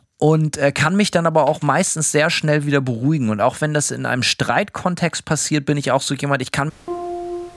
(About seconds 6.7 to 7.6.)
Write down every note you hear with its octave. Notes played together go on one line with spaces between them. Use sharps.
F4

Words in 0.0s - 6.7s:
und äh, kann mich dann aber auch meistens sehr schnell wieder beruhigen. Und auch wenn das in einem Streitkontext passiert, bin ich auch so jemand, ich kann